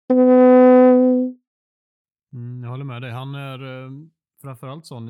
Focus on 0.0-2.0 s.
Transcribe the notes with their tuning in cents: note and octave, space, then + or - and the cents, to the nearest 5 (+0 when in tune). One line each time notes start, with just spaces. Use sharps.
B3 +40